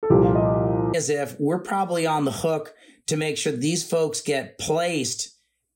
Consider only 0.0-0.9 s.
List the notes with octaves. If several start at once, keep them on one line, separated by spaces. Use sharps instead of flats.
A4
C2 A#2 F3 G4
F4
D#5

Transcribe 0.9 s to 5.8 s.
as if we're probably on the hook to make sure these folks get placed